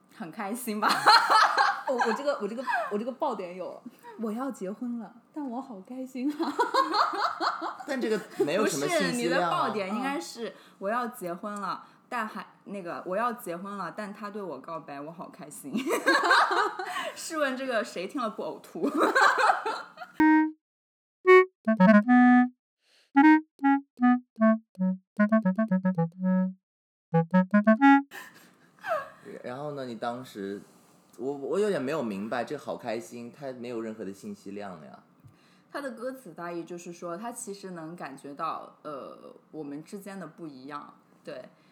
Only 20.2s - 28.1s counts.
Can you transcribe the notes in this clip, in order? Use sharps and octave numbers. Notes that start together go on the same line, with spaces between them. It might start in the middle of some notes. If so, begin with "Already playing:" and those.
Already playing: D#4
F#4
A3
F#3
A3
G#3
B3
C#4
D#4
C#4
B3
A3
F#3
G#3
A3
F#3
A3
F#3
F#3
E3
F#3
E3
F#3
G#3
A3
C#4